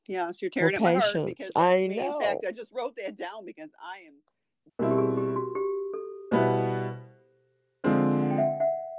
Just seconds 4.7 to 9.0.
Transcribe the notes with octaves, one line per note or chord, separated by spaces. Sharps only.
B2 G3 C4 E4 A#4
G4
G#4
G4
F#4
G4
A4
B2 G3 B3 E4 C5
D3 F3 G#3 C4 C5
F#5
G5
E5 F#5
E5 F#5